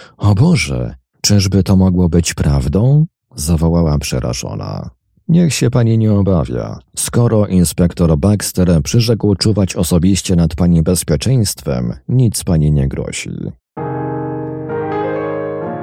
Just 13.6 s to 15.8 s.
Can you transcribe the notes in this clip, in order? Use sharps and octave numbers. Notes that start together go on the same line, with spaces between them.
F2 C3 D#3 G#4
G#2 D#3 A#4
G4
G#4
C5
C#5
F3
A#2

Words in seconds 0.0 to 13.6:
O Boże, czyżby to mogło być prawdą? zawołała przerażona. Niech się pani nie obawia. Skoro inspektor Baxter przyrzekł czuwać osobiście nad pani bezpieczeństwem, nic pani nie grozi.